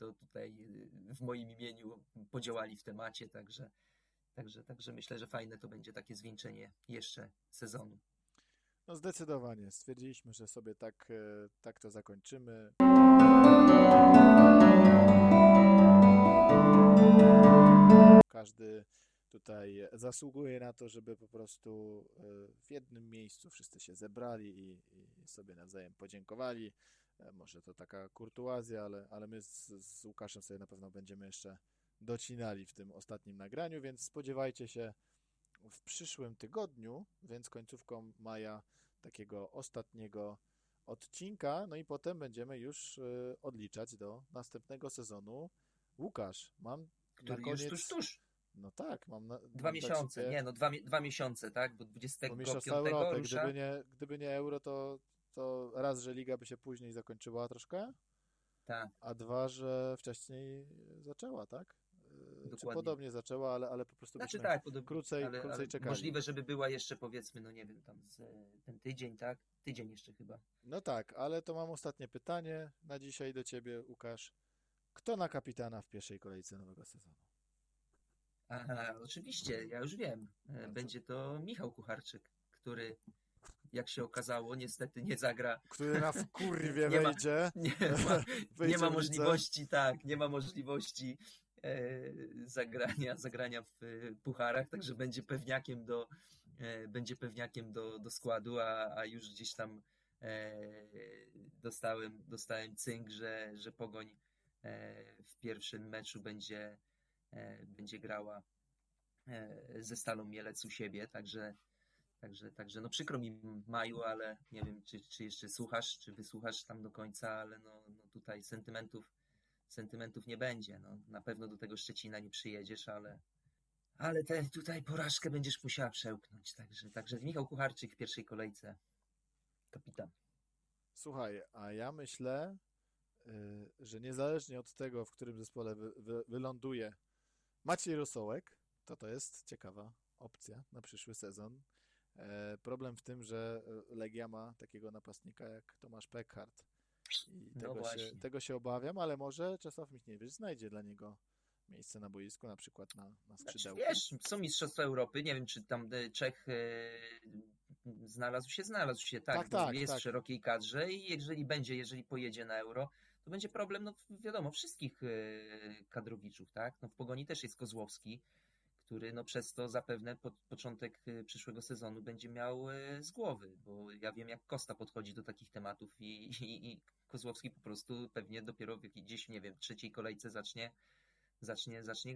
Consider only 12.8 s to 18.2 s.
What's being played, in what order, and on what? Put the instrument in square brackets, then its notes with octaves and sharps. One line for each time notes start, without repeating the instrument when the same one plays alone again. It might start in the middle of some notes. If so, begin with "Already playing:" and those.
Already playing: [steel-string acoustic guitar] F#3 [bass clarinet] C4
[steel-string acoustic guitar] F#2
B3
D4
[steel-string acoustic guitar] F#3 [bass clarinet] B3
[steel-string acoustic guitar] F#2
[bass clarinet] A3 [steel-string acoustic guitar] B3
[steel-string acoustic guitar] D4
[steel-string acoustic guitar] F#3 [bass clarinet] G3
[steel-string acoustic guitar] G2
B3
E4
F#3
G2
B3
E4
[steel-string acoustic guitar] D3 [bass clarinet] G3
[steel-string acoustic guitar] D2
A3
D2
D3
D2
A3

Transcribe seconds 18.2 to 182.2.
Każdy tutaj zasługuje na to, żeby po prostu w jednym miejscu wszyscy się zebrali i, i sobie nawzajem podziękowali. E, Może to taka kurtuazja, ale, ale my z, z Łukaszem sobie na pewno będziemy jeszcze docinali w tym ostatnim nagraniu, więc spodziewajcie się w przyszłym tygodniu, więc końcówką maja takiego ostatniego odcinka, no i potem będziemy już y, odliczać do następnego sezonu. Łukasz, mam Który na koniec... już tuż, tuż. No tak, mam na... Dwa mam miesiące, dla ciebie- nie no, dwa, dwa miesiące, tak? Bo bo 25 Mistrzostwa Europy. rusza. Gdyby nie, gdyby nie euro, to, to raz, że liga by się później zakończyła troszkę, Tak. a dwa, że wcześniej zaczęła, tak? czy Dokładnie. podobnie zaczęła, ale, ale po prostu Znaczy tak, podobnie, krócej, ale, krócej ale czekali. możliwe, żeby była jeszcze powiedzmy, no nie wiem, tam z, e, ten tydzień, tak? Tydzień jeszcze chyba. No tak, ale to mam ostatnie pytanie na dzisiaj do ciebie, Łukasz. Kto na kapitana w pierwszej kolejce nowego sezonu? Aha, oczywiście, ja już wiem. E, Będzie to Michał Kucharczyk, który jak się okazało, niestety nie zagra. Który na wkurwie Nie ma- wejdzie. Nie ma, Wyjdzie nie ma możliwości, tak, nie ma możliwości e, zagrania, zagrania w e, pucharach, także będzie pewniakiem do, e, będzie pewniakiem do, do składu, a, a już gdzieś tam dostałem, dostałem cynk, że, że Pogoń w pierwszym meczu będzie, będzie grała ze Stalą Mielec u siebie, także Także, także no przykro mi Maju, ale nie wiem, czy, czy jeszcze słuchasz, czy wysłuchasz tam do końca, ale no, no tutaj sentymentów, sentymentów nie będzie. No, na pewno do tego Szczecina nie przyjedziesz, ale, ale te, tutaj porażkę będziesz musiała przełknąć. Także, także Michał Kucharczyk w pierwszej kolejce. Kapitan. Słuchaj, a ja myślę, y, że niezależnie od tego, w którym zespole wy, wy, wyląduje Maciej Rosołek, to to jest ciekawa opcja na przyszły sezon. E, Problem w tym, że e, Legia ma takiego napastnika jak Tomasz Peckhardt. I No tego, się, właśnie. tego się obawiam, ale może Czesław Michniewicz znajdzie dla niego miejsce na boisku, na przykład na, na Znaczy, skrzydełku. wiesz, są Mistrzostwa Europy, nie wiem, czy tam e, Czech e, znalazł się, znalazł się, tak, Tak, tak, jest tak. w szerokiej kadrze i jeżeli będzie, jeżeli pojedzie na Euro, to będzie problem, no wiadomo, wszystkich e, kadrowiczów, tak? No w Pogoni też jest Kozłowski, który no przez to zapewne pod początek e, przyszłego sezonu będzie miał e, z głowy, bo ja wiem, jak Kosta podchodzi do takich tematów i, i, i Kozłowski po prostu pewnie dopiero w jakiejś, nie wiem, trzeciej kolejce zacznie zacznie, zacznie